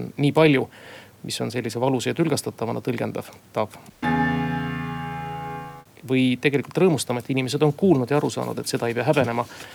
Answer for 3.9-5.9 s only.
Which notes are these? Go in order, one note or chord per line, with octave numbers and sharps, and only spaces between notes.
E2 C#3 G#5 A6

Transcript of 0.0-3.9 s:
nii palju mis on sellise valusa ja tülgastatavana tõlgendatav.